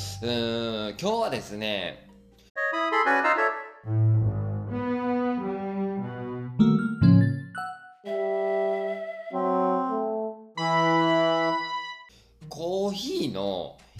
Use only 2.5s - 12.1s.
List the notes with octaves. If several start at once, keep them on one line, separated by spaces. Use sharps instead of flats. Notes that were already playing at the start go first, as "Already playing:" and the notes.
C#5 D#5
E4 B5 D#6
G#4 A4 B5 C6
C#4 F#4 B4 D5 G#5
D#4 F4 D#5 F5 A#5 E6
A4 C#5 D5 E5
A2
G#1
B3
G3
B2
D#3 G3 A3 A#3 F#4
F6
A2 C#3 F3 A#3 C#4
A6
F#5 E6 F#6
G3 E5
F#3 C4
A3
E3 B5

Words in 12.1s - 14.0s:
コーヒーの